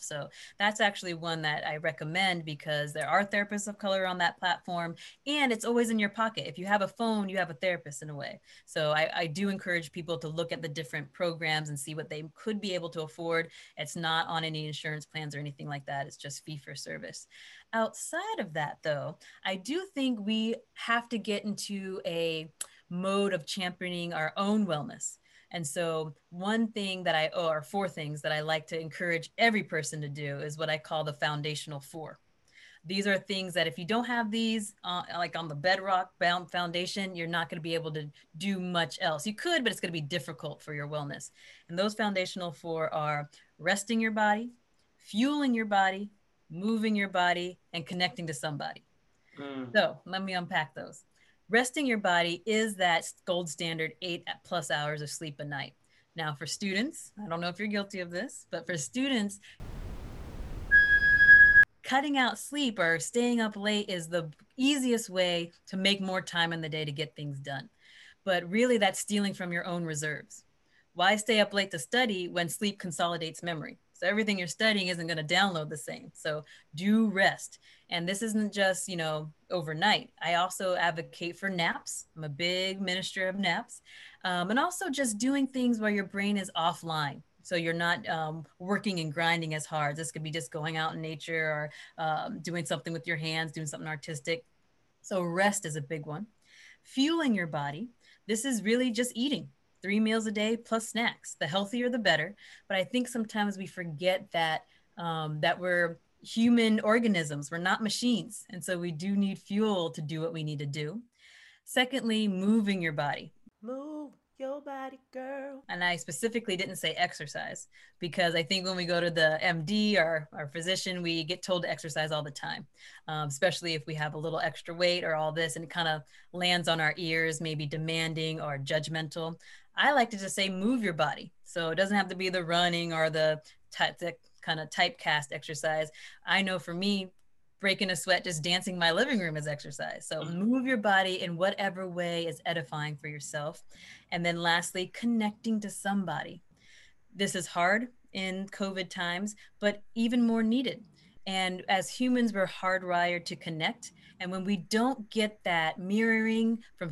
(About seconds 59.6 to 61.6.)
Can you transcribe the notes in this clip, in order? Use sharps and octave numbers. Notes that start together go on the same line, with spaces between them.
G#6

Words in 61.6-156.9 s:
cutting out sleep or staying up late is the easiest way to make more time in the day to get things done. But really, that's stealing from your own reserves. Why stay up late to study when sleep consolidates memory? So everything you're studying isn't going to download the same. So do rest. And this isn't just, you know, overnight. I also advocate for naps. I'm a big minister of naps. Um, and also just doing things where your brain is offline. So you're not um, working and grinding as hard. This could be just going out in nature or um, doing something with your hands, doing something artistic. So rest is a big one. Fueling your body. This is really just eating three meals a day plus snacks. The healthier, the better. But I think sometimes we forget that um, that we're human organisms. We're not machines, and so we do need fuel to do what we need to do. Secondly, moving your body. Move your body, girl. And I specifically didn't say exercise because I think when we go to the MD or our physician, we get told to exercise all the time, um, especially if we have a little extra weight or all this and it kind of lands on our ears, maybe demanding or judgmental. I like to just say move your body. So it doesn't have to be the running or the, the kind of typecast exercise. I know for me, breaking a sweat just dancing my living room is exercise so mm-hmm. move your body in whatever way is edifying for yourself and then lastly connecting to somebody this is hard in covid times but even more needed and as humans we're hardwired to connect and when we don't get that mirroring from